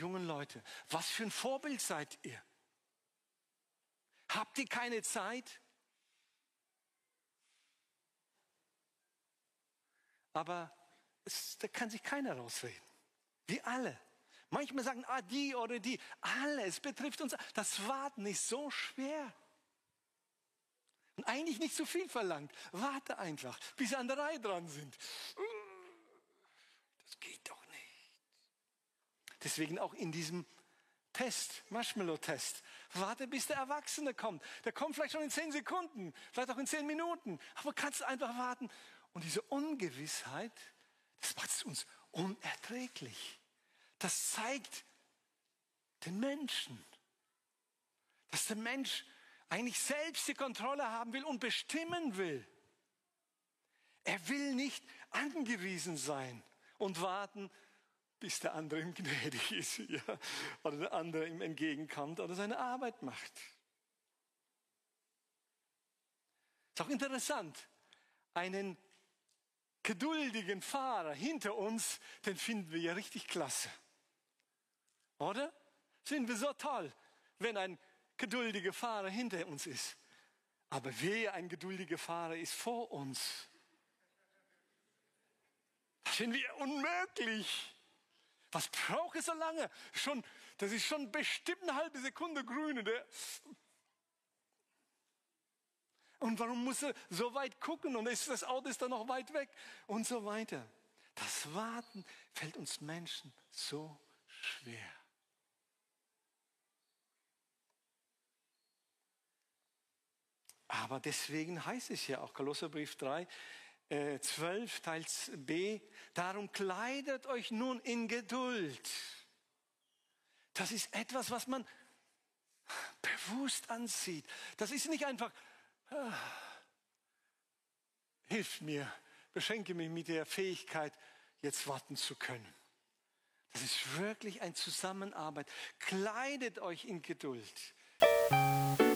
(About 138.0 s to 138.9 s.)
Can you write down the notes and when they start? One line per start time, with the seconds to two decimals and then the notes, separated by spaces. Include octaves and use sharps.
138.02 A#4 D5 E5
138.31 C#3 G5
138.80 A#3 B3 D4 F#4 A4